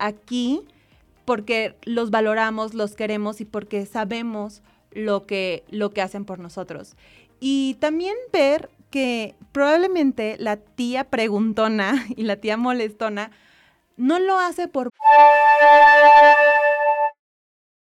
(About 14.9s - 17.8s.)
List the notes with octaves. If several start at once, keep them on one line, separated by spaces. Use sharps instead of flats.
D5 A5